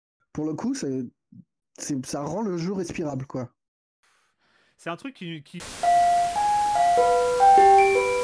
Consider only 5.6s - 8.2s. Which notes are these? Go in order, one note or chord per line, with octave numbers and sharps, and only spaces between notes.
F5
G#5
F5
B4
G5
G4
D7
B4